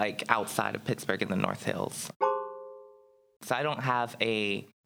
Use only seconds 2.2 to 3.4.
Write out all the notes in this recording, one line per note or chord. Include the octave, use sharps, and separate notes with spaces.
G4 G#4 C5 A5 C6 D6